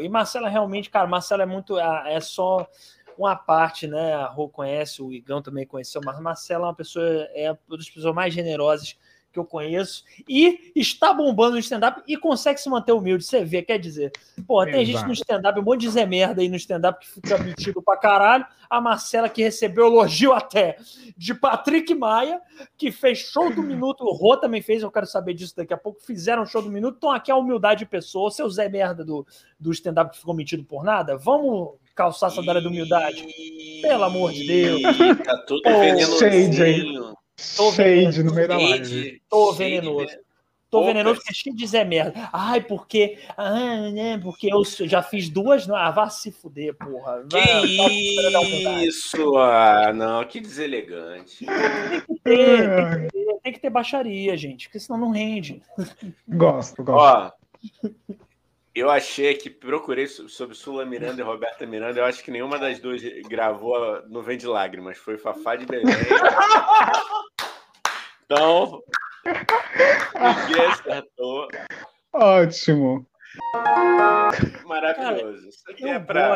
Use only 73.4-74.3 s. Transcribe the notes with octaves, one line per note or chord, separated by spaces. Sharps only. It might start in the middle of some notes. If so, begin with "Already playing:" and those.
Already playing: A#5
A#3
G#5
F4
G#3 D#5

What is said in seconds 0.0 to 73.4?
E Marcela realmente, cara, Marcela é muito. É só uma parte, né? A Rô conhece, o Igão também conheceu, mas Marcela é uma pessoa, é uma das pessoas mais generosas que eu conheço, e está bombando no stand-up e consegue se manter humilde. Você vê, quer dizer, pô, tem Exato. gente no stand-up, um monte de Zé Merda aí no stand-up que fica metido pra caralho. A Marcela, que recebeu elogio até de Patrick Maia, que fez show do minuto. O Rô também fez, eu quero saber disso daqui a pouco. Fizeram show do minuto. Então, aqui a humildade de pessoa. Seu Zé Merda do, do stand-up que ficou metido por nada, vamos calçar essa sandália da humildade. Pelo amor de Deus. Tá tudo. Tô Shade no meio da live. Tô venenoso. Tô venenoso porque é cheio de Zé merda. Ai, porque. Ah, né? Porque eu já fiz duas. Ah, vá se fuder, porra. Que vai, isso? Ah, não, que deselegante. Tem que, ter, tem, que ter, tem que ter baixaria, gente, porque senão não rende. Gosto, gosto. Ó, eu achei que procurei sobre Sula Miranda e Roberta Miranda. Eu acho que nenhuma das duas gravou no Vem de Lágrimas. Foi Fafá de Belém. Então, ninguém acertou. Ótimo.